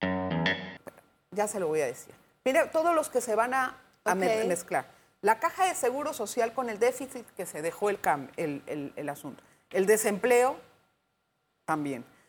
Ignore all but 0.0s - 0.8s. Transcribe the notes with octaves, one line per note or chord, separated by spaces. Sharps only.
F#2
E2
F#2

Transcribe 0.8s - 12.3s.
ya se lo voy a decir. Mira, todos los que se van a, mezclar. La caja de seguro social con el déficit que se dejó el, el, el asunto. El desempleo también.